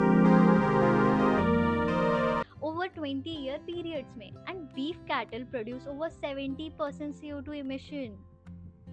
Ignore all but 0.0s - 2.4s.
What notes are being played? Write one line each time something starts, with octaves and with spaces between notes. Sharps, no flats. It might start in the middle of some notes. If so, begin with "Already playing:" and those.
Already playing: D3 F3 G#3 C4 G4 A#4
G#4 C5
C3 D#3 G#3 C4 G4 A#4
F4 G#4
G4 A#4
C5 D#5
F2 D#3 A#3 A#4 D5
A#4 D5
C5 D#5
A#4 D5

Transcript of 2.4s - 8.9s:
over 20 year periods में and beef cattle produce over 70 percent CO2 emission.